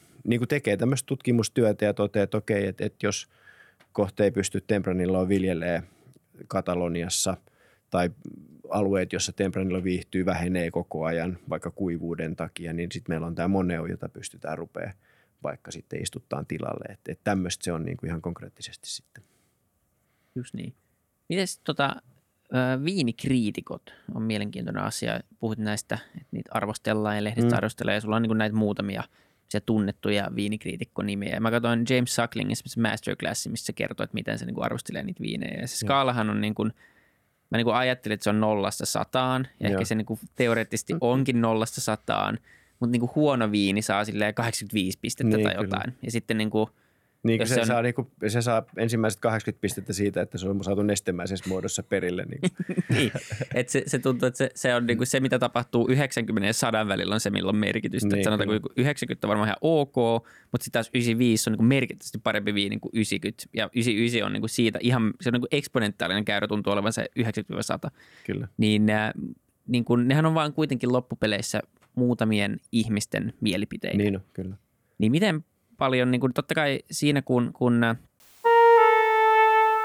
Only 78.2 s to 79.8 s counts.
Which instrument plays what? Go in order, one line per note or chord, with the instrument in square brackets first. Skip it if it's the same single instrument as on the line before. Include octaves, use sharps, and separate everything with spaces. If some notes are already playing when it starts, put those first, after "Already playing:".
[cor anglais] A#4
A4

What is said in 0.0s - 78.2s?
niin kuin tekee tämmöistä tutkimustyötä ja toteaa, että okei, että, että jos kohta ei pysty Tempranilloa viljelee Kataloniassa tai alueet, joissa Tempranillo viihtyy, vähenee koko ajan vaikka kuivuuden takia, niin sitten meillä on tämä Moneo, jota pystytään rupeaa vaikka sitten istuttaan tilalle. Että et tämmöistä se on niin kuin ihan konkreettisesti sitten. Just niin. Miten tota, viinikriitikot on mielenkiintoinen asia. Puhut näistä, että niitä arvostellaan ja lehdet mm. arvostellaan ja sulla on niin näitä muutamia se tunnettuja viinikriitikkonimiä. Ja mä katsoin James Sucklingin masterclassi, missä se kertoo, että miten se niin kuin arvostelee niitä viinejä. Ja se skaalahan on niin kuin– mä niin kuin ajattelin, että se on nollasta sataan. Ja Joo. ehkä se niin kuin teoreettisesti onkin nollasta sataan. Mutta niin kuin huono viini saa 85 pistettä niin, tai jotain. Kyllä. Ja sitten niin kuin– niin, se, se, on... saa, niin kuin, se saa ensimmäiset 80 pistettä siitä, että se on saatu nestemäisessä muodossa perille. Niin, niin. Et se, se tuntuu, että se, se on niin kuin se, mitä tapahtuu 90 ja 100 välillä on se, millä on merkitystä. Niin, sanotaan, kun 90 on varmaan ihan ok, mutta sitten taas 95 on niin kuin merkittävästi parempi viini kuin 90. Ja 99 on niin kuin siitä ihan, se on niin kuin eksponentaalinen käyrä tuntuu olevan se 90-100. Kyllä. Niin, äh, niin kuin, nehän on vaan kuitenkin loppupeleissä muutamien ihmisten mielipiteitä. Niin on, kyllä. Niin miten paljon, niin kuin totta kai siinä kun, kun